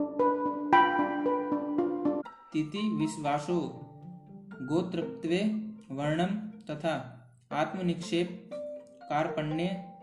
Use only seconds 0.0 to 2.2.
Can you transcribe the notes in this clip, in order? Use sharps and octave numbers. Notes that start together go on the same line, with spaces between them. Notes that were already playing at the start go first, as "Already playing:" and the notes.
Already playing: D4
B4
D4
F4 G5 B5
D4
B4
D4
F4
D4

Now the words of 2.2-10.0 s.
तिथि विश्वासो। गोत्रत्वे वर्णम तथा आत्मनिक्षेप कारपण्य